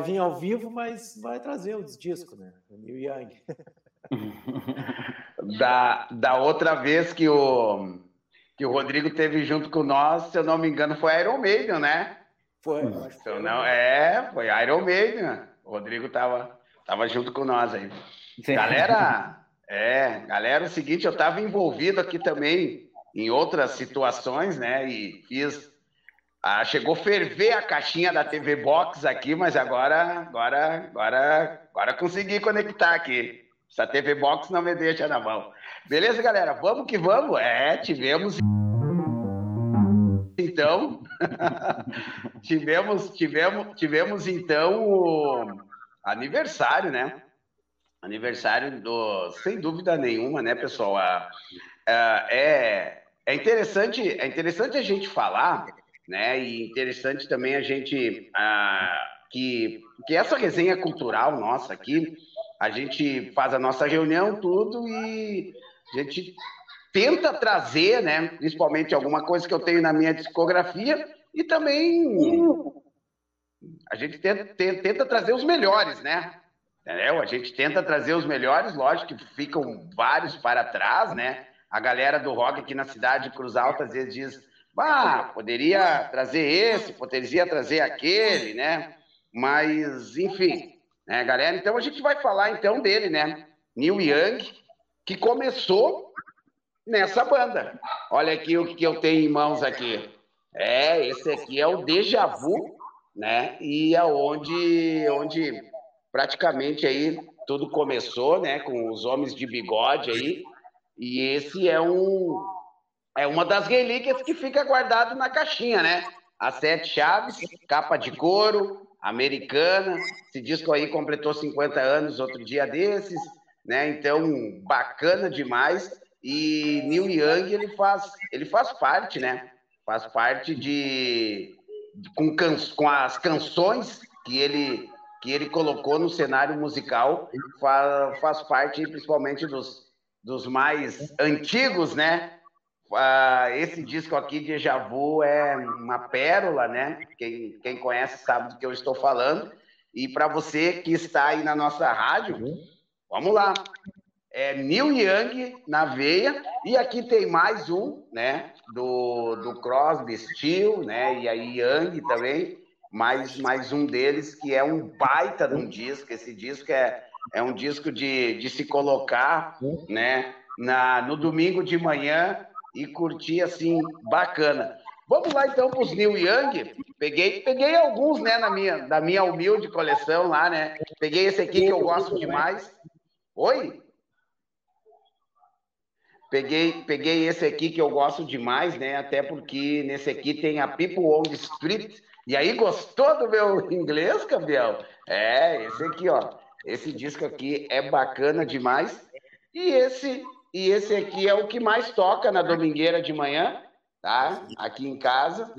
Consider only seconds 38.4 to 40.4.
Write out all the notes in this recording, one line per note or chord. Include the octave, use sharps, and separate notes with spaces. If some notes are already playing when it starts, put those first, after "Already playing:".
Already playing: G#2
A#2
D3
F3
D#3
A#2
G2
G#2
A#2
G#2
G2
G#2
G2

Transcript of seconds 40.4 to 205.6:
então, tivemos, tivemos, tivemos então o aniversário, né? Aniversário do, sem dúvida nenhuma, né, pessoal? Ah, ah, é, é interessante, é interessante a gente falar né? E interessante também a gente ah, que, que essa resenha cultural nossa aqui, a gente faz a nossa reunião, tudo, e a gente tenta trazer, né? Principalmente alguma coisa que eu tenho na minha discografia, e também a gente tenta, tenta, tenta trazer os melhores, né? Entendeu? A gente tenta trazer os melhores, lógico que ficam vários para trás, né? A galera do rock aqui na cidade de Cruz Alta às vezes diz ah, poderia trazer esse, poderia trazer aquele, né? Mas, enfim, né, galera? Então a gente vai falar então dele, né? Neil Young, que começou nessa banda. Olha aqui o que eu tenho em mãos aqui. É, esse aqui é o Deja Vu, né? E é onde, onde praticamente aí tudo começou, né? Com os homens de bigode aí. E esse é um é uma das relíquias que fica guardado na caixinha, né? As sete chaves, capa de couro, americana. Esse disco aí completou 50 anos outro dia desses, né? Então, bacana demais. E Neil Young, ele faz, ele faz parte, né? Faz parte de com, can, com as canções que ele que ele colocou no cenário musical, faz, faz parte principalmente dos, dos mais antigos, né? Uh, esse disco aqui, Deja Vu, é uma pérola, né? Quem, quem conhece sabe do que eu estou falando. E para você que está aí na nossa rádio, vamos lá. É Neil Young na veia. E aqui tem mais um, né? Do, do Crosby, Steel, né? E aí Young também. Mais, mais um deles que é um baita de um disco. Esse disco é, é um disco de, de se colocar, né? Na, no domingo de manhã e curti assim, bacana. Vamos lá então para os New Young. Peguei, peguei alguns, né, na minha, da minha humilde coleção lá, né? Peguei esse aqui que eu gosto demais. Oi? Peguei, peguei esse aqui que eu gosto demais, né? Até porque nesse aqui tem a People on the Street. E aí, gostou do meu inglês, Gabriel? É, esse aqui, ó. Esse disco aqui é bacana demais. E esse e esse aqui é o que mais toca na domingueira de manhã, tá? Aqui em casa.